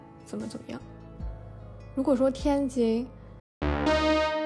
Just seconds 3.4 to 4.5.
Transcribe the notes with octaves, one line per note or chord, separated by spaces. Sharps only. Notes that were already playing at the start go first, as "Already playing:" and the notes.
D2
D#4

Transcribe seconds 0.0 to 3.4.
怎么怎么样。如果说天津，